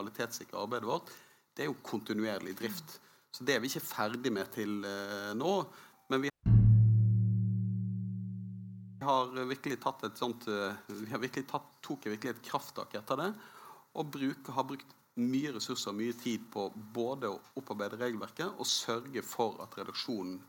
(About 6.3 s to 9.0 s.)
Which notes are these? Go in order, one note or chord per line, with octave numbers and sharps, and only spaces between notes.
A2 F#3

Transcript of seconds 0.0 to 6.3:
kvalitetssikrer arbeidet vårt, det er jo kontinuerlig drift. Så det er vi ikke ferdig med til uh, nå. Men vi